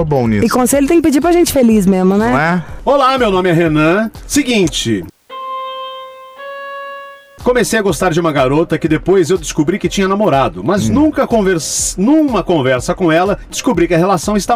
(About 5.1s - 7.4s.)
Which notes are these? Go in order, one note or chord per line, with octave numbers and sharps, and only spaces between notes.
C5
C#5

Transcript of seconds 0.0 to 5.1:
bom nisso. E conselho tem que pedir pra gente feliz mesmo, né? Não é? Olá, meu nome é Renan. Seguinte,